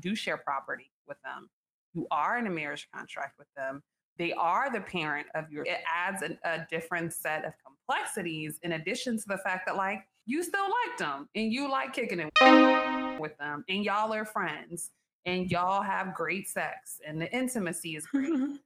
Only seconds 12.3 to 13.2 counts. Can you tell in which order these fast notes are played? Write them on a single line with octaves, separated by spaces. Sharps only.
D#5 C4 D#4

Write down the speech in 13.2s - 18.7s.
with them and y'all are friends and y'all have great sex and the intimacy is great